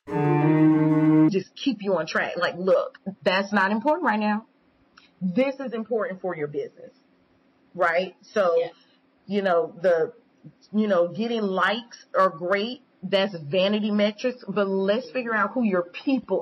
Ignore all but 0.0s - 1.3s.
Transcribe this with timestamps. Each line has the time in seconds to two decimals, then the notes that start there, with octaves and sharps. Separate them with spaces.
0.08 D3 G#4
0.25 F4
0.41 D#3 D#4
0.56 D#4
0.73 D#3 D4
0.89 D4
1.05 D#4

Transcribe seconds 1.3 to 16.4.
just keep you on track. Like, look, that's not important right now. This is important for your business. Right? So, Yeah. you know, the, you know, getting likes are great. That's vanity metrics, but let's figure out who your people